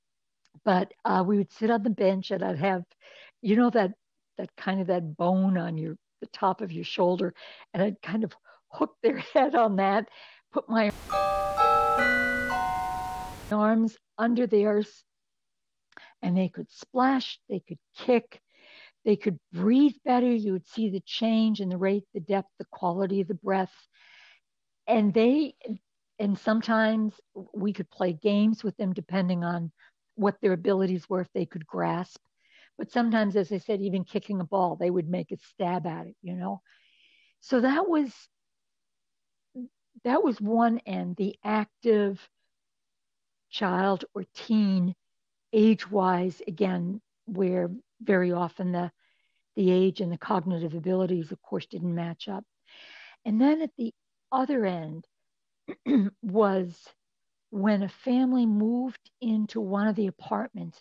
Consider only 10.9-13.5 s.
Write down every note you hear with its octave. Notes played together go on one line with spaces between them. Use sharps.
D5 G5 D6 D#6
A#4 D5 G5 G#5 E6
B3 C#5 D#6 F#6 B6
F#5 A#5 C6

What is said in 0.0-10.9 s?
but uh, we would sit on the bench and I'd have, you know, that, that kind of that bone on your, the top of your shoulder. And I'd kind of hook their head on that, put my